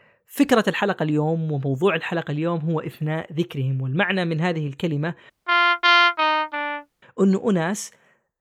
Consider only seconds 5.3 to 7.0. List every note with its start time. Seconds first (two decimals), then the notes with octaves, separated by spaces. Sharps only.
5.48 F4
5.83 F4
6.18 D#4
6.53 D4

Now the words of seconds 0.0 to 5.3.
فكرة الحلقة اليوم وموضوع الحلقة اليوم هو إثناء ذكرهم والمعنى من هذه الكلمة